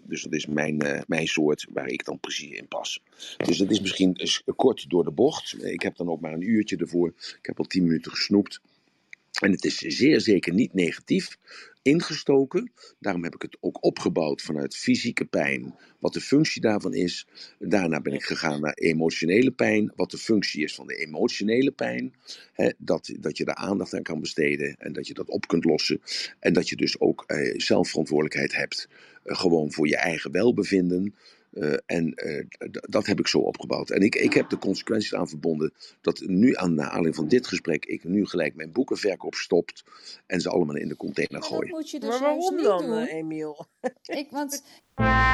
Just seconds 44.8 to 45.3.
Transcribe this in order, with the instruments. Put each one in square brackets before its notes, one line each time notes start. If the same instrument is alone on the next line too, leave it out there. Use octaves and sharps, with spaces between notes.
[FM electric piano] A#1 A2 A3 [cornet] C4